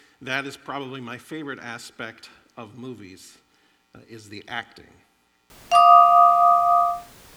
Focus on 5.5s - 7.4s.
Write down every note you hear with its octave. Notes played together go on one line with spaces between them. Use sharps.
F5 D6 D#6